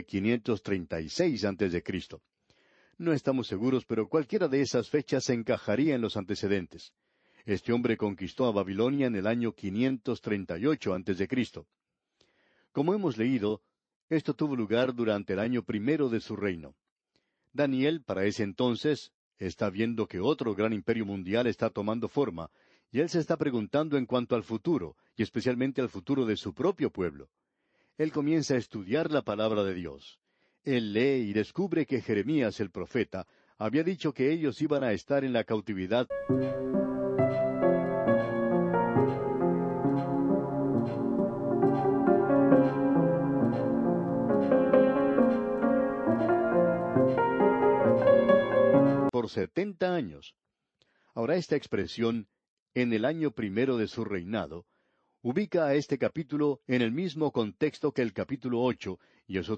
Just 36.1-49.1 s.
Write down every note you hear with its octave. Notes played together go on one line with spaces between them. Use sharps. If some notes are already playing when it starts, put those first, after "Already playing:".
Already playing: C#5
C3
G3
C3 E5
F3 C#5
A#2 C#5
F3
A#4
C3 G#4
F3
C#3
G3
A#2
G3
F4
C#3 G4
G4
G3 F4
C#4
C#3 C4
E3
A#2
F3
G#3 C#4
C4
G#3 C4
C#4
A#3 C4
A#3 C#4
A#2 E4
E4
F4
F3 C5
C3 C5
A#4
G3 G#4
G#4
C#5
A#2 C5
C5
C#5
G3 C#5
C5
C#3 C#4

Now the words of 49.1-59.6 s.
por setenta años. Ahora esta expresión, en el año primero de su reinado, ubica a este capítulo en el mismo contexto que el capítulo ocho, y eso